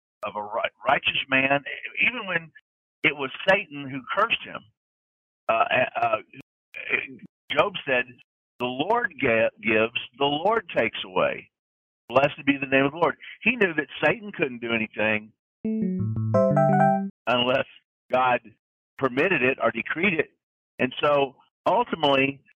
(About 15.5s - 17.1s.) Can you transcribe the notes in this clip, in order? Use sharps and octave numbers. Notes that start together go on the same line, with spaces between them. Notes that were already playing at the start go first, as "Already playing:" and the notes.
A3
F#3
A2
A2
G3 C5 E5
D3
E5 G5
G3 F#5
E5 G5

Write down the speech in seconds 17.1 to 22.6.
unless God permitted it or decreed it, and so ultimately